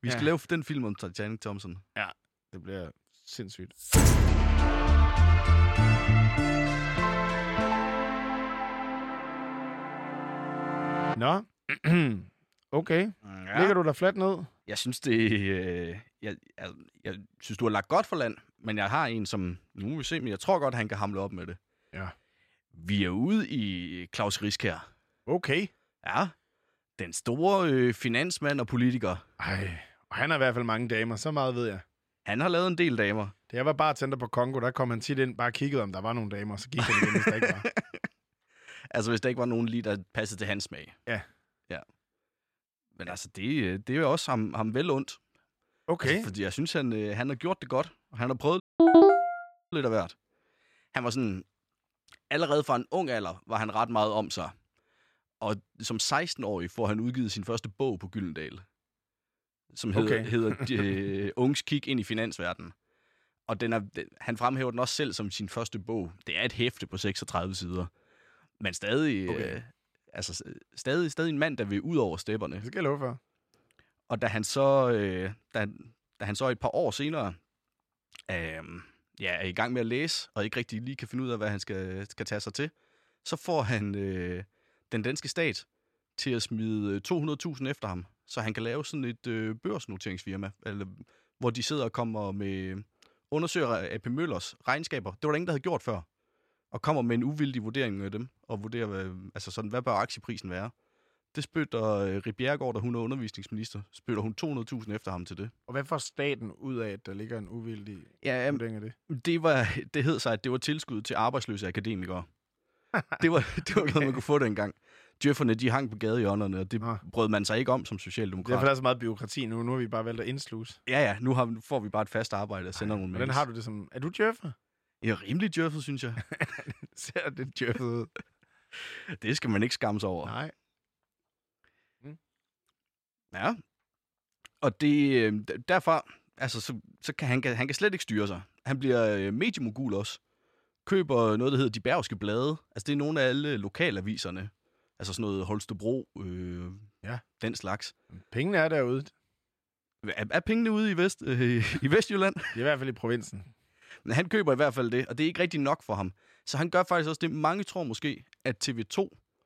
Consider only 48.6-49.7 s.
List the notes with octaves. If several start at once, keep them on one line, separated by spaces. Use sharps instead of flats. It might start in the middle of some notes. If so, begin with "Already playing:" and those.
E4
F#5
E4
G4
F5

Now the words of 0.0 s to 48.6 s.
Vi skal Ja. lave den film om Titanic Thompson. Det bliver sindssygt. Nå. okay. Ja. Ligger du der fladt ned? Jeg synes, det... Øh, jeg, jeg, jeg synes, du har lagt godt for land, men jeg har en, som... Nu må vi se, men jeg tror godt, han kan hamle op med det. Ja. Vi er ude i Claus Risk her. Okay. Ja. Den store øh, finansmand og politiker. Ej, og han har i hvert fald mange damer, så meget ved jeg. Han har lavet en del damer. Da jeg var bare tænder på Kongo, der kom han tit ind, bare kiggede, om der var nogle damer, så gik han igen, hvis der ikke var. Altså, hvis der ikke var nogen lige, der passede til hans smag. Ja. Ja. Men altså, det, øh, det er jo også ham, ham vel ondt. Okay. Altså, fordi jeg synes, han, øh, han har gjort det godt, og han har prøvet